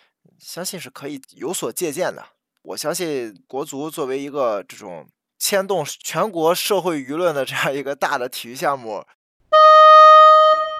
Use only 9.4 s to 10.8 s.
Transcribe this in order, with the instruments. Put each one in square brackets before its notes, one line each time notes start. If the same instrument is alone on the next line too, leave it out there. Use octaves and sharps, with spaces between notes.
[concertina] D#5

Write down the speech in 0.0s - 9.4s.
相信是可以有所借鉴的。我相信国足作为一个这种牵动全国社会舆论的这样一个大的体育项目，